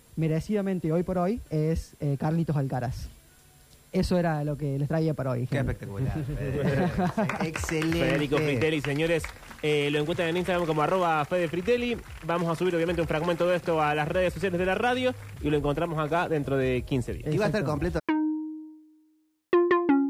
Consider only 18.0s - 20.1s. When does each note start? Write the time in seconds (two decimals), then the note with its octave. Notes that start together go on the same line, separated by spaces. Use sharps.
18.09 D#4
19.53 F4
19.71 F4
19.89 C#4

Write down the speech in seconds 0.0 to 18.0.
merecidamente hoy por hoy es eh, Carlitos Alcaraz. Eso era lo que les traía para hoy. Qué gente. espectacular. Excelente. Federico Fritelli, señores, eh, lo encuentran en Instagram como arroba Fede Fritelli. Vamos a subir obviamente un fragmento de esto a las redes sociales de la radio y lo encontramos acá dentro de 15 días. Y va a estar completo